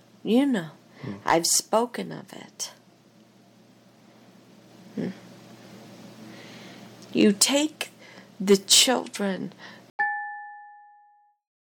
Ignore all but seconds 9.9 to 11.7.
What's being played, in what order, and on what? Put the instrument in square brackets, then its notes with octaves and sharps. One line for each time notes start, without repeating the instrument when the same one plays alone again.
[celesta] G#5 A6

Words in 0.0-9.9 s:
You know. Mm. I've spoken of it. Hmm. You take the children